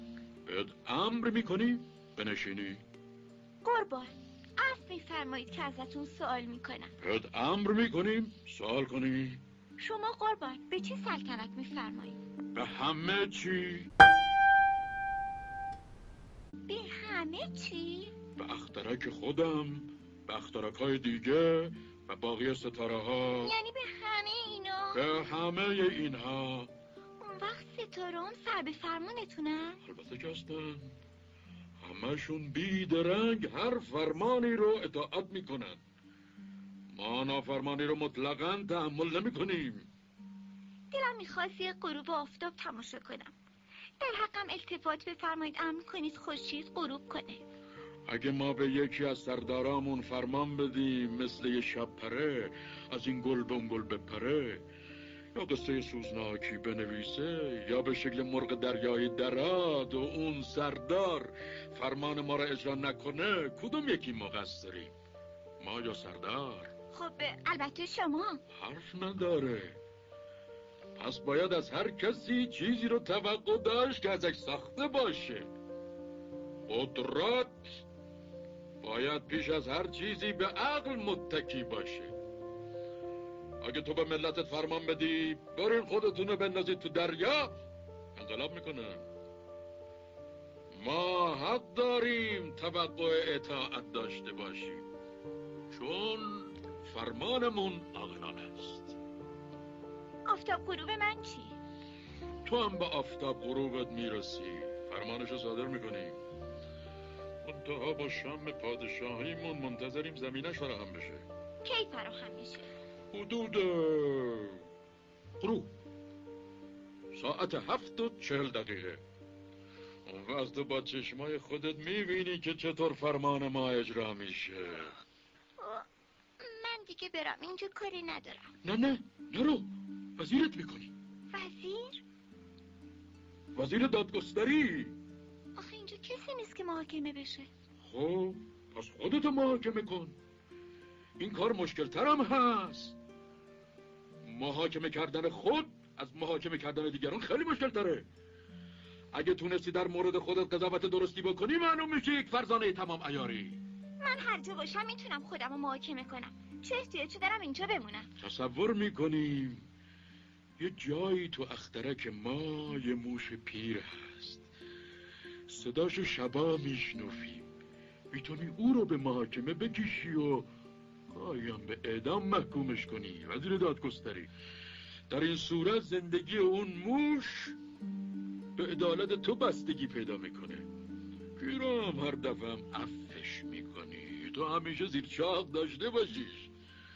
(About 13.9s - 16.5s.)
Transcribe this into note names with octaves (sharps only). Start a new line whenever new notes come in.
G5 G6